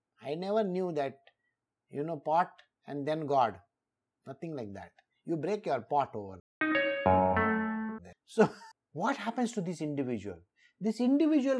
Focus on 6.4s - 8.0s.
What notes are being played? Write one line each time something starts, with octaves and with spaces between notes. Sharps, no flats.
D#4
C#5
F#2
A3